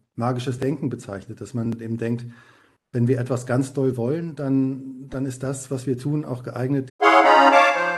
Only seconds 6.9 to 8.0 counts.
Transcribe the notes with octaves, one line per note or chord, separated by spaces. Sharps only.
E4 G#4 C#5 F5 F#5 C6
C#4 D#4 F4 A#5 B5
C#5 F5 A5 D6
F3 C5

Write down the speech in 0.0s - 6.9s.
magisches Denken bezeichnet, dass man eben denkt, wenn wir etwas ganz doll wollen, dann, dann ist das, was wir tun, auch geeignet,